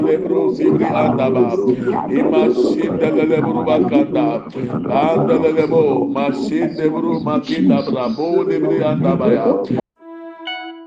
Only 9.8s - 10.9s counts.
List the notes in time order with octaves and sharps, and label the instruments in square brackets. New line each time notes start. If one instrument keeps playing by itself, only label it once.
[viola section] E4
[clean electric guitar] F#5